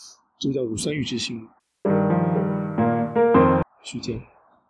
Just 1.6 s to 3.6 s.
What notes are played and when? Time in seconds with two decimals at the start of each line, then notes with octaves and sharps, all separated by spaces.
1.85 G2 D#3 G3
2.10 F3
2.35 G3
2.78 A#2 A#3
3.15 A#3 A#4
3.34 F2 D#3 C4 C5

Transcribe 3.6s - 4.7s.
区间，